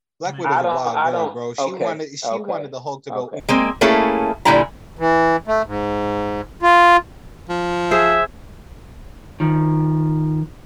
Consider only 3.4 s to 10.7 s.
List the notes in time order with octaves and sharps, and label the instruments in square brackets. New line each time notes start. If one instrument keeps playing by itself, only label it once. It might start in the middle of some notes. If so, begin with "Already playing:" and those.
[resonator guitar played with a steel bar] G#3 A#3 C4
A3 A#3 C#4 E4 G#4 A4
A#2 D3 G3 E4 G#5 A#5
[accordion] E3
A3
G#2
F4
[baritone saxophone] F3
[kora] G#4 C5 [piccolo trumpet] E5
[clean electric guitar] D#3 F3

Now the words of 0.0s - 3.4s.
Black I Widow's a don't- wild I girl, bro. She okay, wanted she okay, wanted the Hulk to go okay.